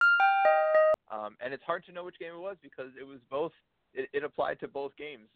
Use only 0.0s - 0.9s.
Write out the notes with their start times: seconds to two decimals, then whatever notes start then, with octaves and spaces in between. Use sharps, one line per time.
0.01 F6
0.20 G5
0.45 D#5
0.75 D#5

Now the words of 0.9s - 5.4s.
Um, and it's hard to know which game it was because it was both. It, it applied to both games.